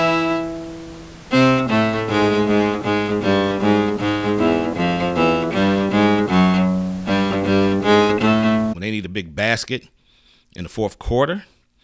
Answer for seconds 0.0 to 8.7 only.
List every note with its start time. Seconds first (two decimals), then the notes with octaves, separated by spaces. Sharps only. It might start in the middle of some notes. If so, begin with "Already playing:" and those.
Already playing: E3 E4
1.31 C3 C4
1.69 A2 A3
2.08 G#2 G#3
2.47 G#2 G#3
2.84 G#2 G#3
3.23 G2 G3
3.61 G#2 G#3
3.99 G#2 G#3
4.38 E2 E3
4.76 F2 F3
5.15 E2 E3
5.53 G2 G3
5.92 G#2 G#3
6.29 F#2 F#3
7.06 G2 G3
7.45 G2 G3
7.83 G#2 G#3
8.21 A2 A3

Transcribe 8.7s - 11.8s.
When they need a big basket in the fourth quarter,